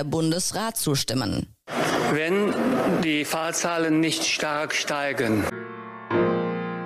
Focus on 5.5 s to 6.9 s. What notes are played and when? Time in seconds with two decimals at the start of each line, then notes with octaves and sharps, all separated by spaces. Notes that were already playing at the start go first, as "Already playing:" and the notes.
Already playing: A#2 F#3 A3
6.11 A#2 F3 G#3 C4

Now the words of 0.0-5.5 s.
Bundesrat zustimmen. Wenn die Fahrzahlen nicht stark steigen,